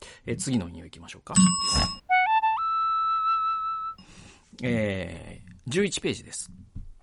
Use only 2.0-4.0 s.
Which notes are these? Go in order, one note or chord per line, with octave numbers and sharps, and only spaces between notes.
F#5
A5
A5
E6